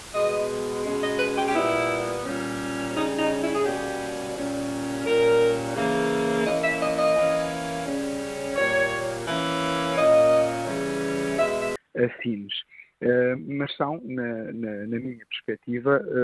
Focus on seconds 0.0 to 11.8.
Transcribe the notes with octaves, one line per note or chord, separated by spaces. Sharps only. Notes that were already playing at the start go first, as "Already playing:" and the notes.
B2 G#3 B3 D#5
B2 G#3 C#4
D#5
B4
G4
G4
A#2 G3 B3 E4
A#2 G3 C#4
C#3 G3 C#4 D#4
D#4
E4
G#4
B2 G3 A#3 C#4 G4
A#2 G3 C#4
A#2 G3 C#4 A#4
C#3 E3 A#3
E3 A#3 C#4 D#5
E5
D#5
D#5
E3 A#3 C#4
C#3 G3 C#4
A#2 G3 A#3 C#5
E3 A#3 C#4
A#2 A#3 C#4 D#5
C#3 E3 G3 C#4
B2 G#3 B3 E5
E5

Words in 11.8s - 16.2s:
a Sines. Mas são, na, na, na minha perspectiva,